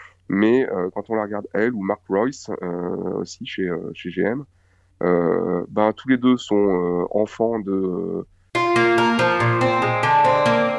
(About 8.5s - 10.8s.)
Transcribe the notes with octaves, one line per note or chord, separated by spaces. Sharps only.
F4
A#3
A#4
F3
A#2
C4
G#3
D3
C4
A#3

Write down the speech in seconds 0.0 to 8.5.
Mais euh, quand on la regarde, elle ou Mark Royce, euh, aussi chez, euh, chez GM, ben, tous les deux sont enfants de,